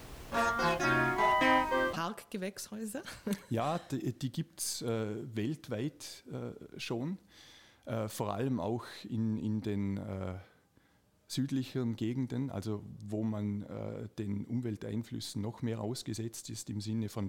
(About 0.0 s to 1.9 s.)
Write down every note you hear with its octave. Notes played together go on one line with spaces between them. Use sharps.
A#2 A3 A#3 A#4 C#5
E3 F#4 C5
C3 A#3 C#4 D#4 F4 F#4
G#3 D#5 G5 B5
C4 D#4
C4 F4 G4 C5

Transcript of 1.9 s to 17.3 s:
Parkgewächshäuser? Ja, die, die gibt es äh, weltweit äh, schon, äh, vor allem auch in, in den äh, südlicheren Gegenden, also wo man äh, den Umwelteinflüssen noch mehr ausgesetzt ist im Sinne von